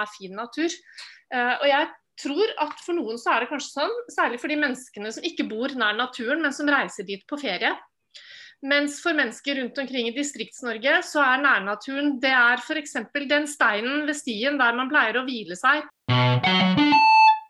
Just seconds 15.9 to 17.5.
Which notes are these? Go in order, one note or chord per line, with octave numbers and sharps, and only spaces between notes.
B2
F#3 F#5
F#3
D4
A5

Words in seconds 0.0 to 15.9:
er fin natur. Uh, og jeg tror at for noen så er det kanskje sånn, særlig for de menneskene som ikke bor nær naturen, men som reiser dit på ferie. Mens for mennesker rundt omkring i Distrikts-Norge så er nærnaturen det er f.eks. den steinen ved stien der man pleier å hvile seg